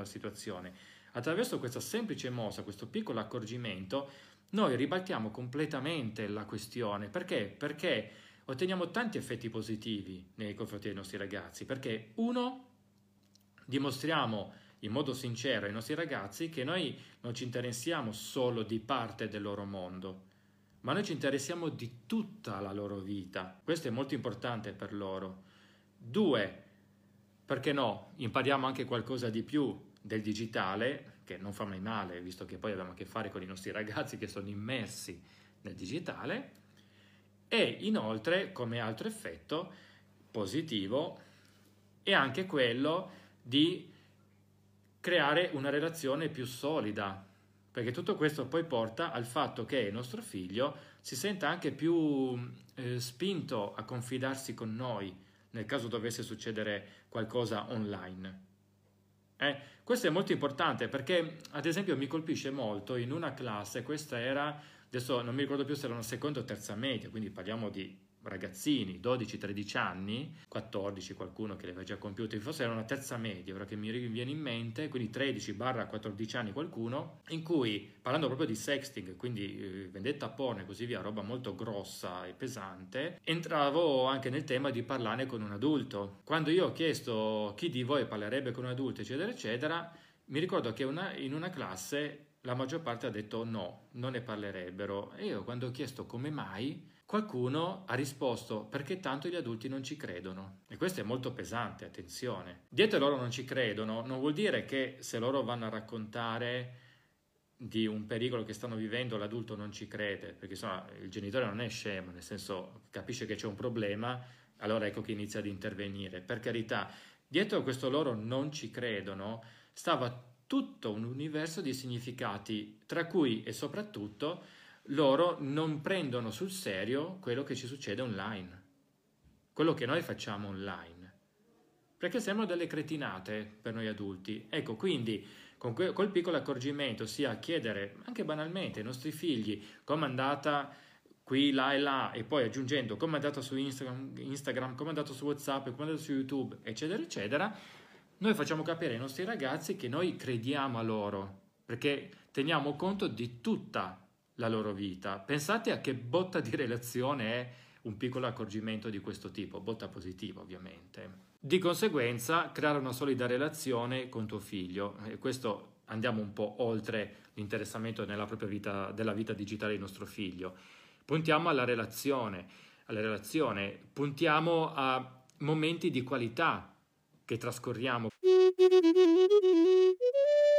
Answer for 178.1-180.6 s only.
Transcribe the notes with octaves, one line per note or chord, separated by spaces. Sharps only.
F#4
F#4
F#4
E4
F#4
E4
F#4
G#4
F#4
E4
F#4
B4
C#5
D5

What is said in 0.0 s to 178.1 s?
la situazione. Attraverso questa semplice mossa, questo piccolo accorgimento, noi ribaltiamo completamente la questione. Perché? Perché otteniamo tanti effetti positivi nei confronti dei nostri ragazzi. Perché uno, dimostriamo in modo sincero ai nostri ragazzi che noi non ci interessiamo solo di parte del loro mondo, ma noi ci interessiamo di tutta la loro vita. Questo è molto importante per loro. Due, perché no, impariamo anche qualcosa di più del digitale, che non fa mai male, visto che poi abbiamo a che fare con i nostri ragazzi che sono immersi nel digitale, e inoltre, come altro effetto positivo, è anche quello di creare una relazione più solida, perché tutto questo poi porta al fatto che il nostro figlio si senta anche più eh, spinto a confidarsi con noi nel caso dovesse succedere qualcosa online. Eh, questo è molto importante perché, ad esempio, mi colpisce molto in una classe, questa era, adesso non mi ricordo più se era una seconda o terza media, quindi parliamo di ragazzini, 12-13 anni, 14 qualcuno che le aveva già compiute, forse era una terza media, ora che mi viene in mente, quindi 13-14 anni qualcuno, in cui parlando proprio di sexting, quindi eh, vendetta porno e così via, roba molto grossa e pesante, entravo anche nel tema di parlarne con un adulto. Quando io ho chiesto chi di voi parlerebbe con un adulto, eccetera, eccetera, mi ricordo che una, in una classe la maggior parte ha detto no, non ne parlerebbero. E io quando ho chiesto come mai, Qualcuno ha risposto perché tanto gli adulti non ci credono. E questo è molto pesante, attenzione. Dietro loro non ci credono non vuol dire che se loro vanno a raccontare di un pericolo che stanno vivendo l'adulto non ci crede, perché insomma il genitore non è scemo, nel senso capisce che c'è un problema, allora ecco che inizia ad intervenire. Per carità, dietro questo loro non ci credono stava tutto un universo di significati, tra cui e soprattutto loro non prendono sul serio quello che ci succede online, quello che noi facciamo online, perché sembrano delle cretinate per noi adulti. Ecco, quindi con que- col piccolo accorgimento, sia chiedere anche banalmente ai nostri figli come è andata qui, là e là, e poi aggiungendo come è andato su Instagram, Instagram? Come è andato su WhatsApp, come è andato su YouTube, eccetera, eccetera, noi facciamo capire ai nostri ragazzi che noi crediamo a loro, perché teniamo conto di tutta la loro vita. Pensate a che botta di relazione è un piccolo accorgimento di questo tipo, botta positiva ovviamente. Di conseguenza, creare una solida relazione con tuo figlio, e questo andiamo un po' oltre l'interessamento nella propria vita, della vita digitale del nostro figlio. Puntiamo alla relazione, alla relazione, puntiamo a momenti di qualità che trascorriamo